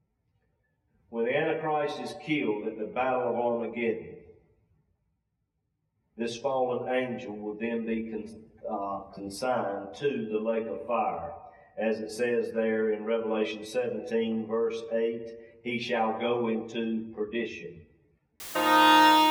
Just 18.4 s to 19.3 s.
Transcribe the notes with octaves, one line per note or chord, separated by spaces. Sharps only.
A#2 F3 D#4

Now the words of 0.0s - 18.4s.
When the Antichrist is killed at the Battle of Armageddon, this fallen angel will then be uh, consigned to the lake of fire. As it says there in Revelation 17, verse 8, he shall go into perdition.